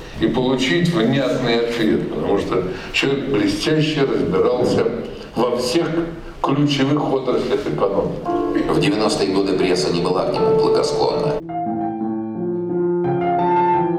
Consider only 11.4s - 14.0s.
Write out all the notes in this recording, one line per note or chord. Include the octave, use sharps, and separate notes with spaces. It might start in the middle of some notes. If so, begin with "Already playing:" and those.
Already playing: E3
F5
A2 G5
F5
G5
A2
F3
F3
C#3 G5
F5
F3 A5
A5
E3 G5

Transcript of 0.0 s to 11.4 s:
и получить внятный ответ. Потому что человек блестяще разбирался во всех ключевых отраслях экономики. В 90-е годы пресса не была к нему благосклонна.